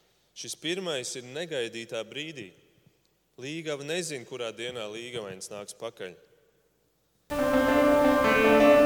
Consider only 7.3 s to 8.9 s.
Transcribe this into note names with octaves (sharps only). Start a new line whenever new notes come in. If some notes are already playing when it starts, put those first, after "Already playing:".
Already playing: D4
C4
C4
D4
D4
C4
A3
D4
D4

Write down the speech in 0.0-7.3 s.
šis pirmais ir negaidītā brīdī. Līgava nezina, kurā dienā līgavains nāks pakaļ.